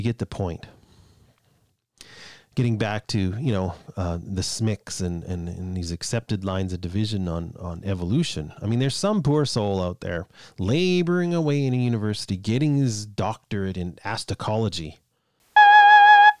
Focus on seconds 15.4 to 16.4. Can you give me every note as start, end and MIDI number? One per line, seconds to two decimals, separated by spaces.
15.56 16.29 80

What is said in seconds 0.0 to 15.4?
You get the point. Getting back to you know uh, the smix and, and, and these accepted lines of division on on evolution. I mean, there's some poor soul out there laboring away in a university, getting his doctorate in astacology,